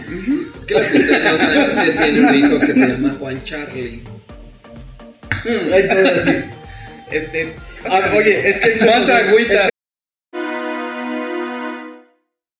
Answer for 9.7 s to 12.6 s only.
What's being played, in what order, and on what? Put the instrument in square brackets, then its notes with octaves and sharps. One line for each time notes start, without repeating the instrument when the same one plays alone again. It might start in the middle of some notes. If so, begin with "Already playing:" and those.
[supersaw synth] B3 D#4 F4 B4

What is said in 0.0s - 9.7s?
Es que lo que ustedes no saben es que tiene un hijo que se llama Juan Charlie. Así. Este. Ah, oye, es que Más agüita.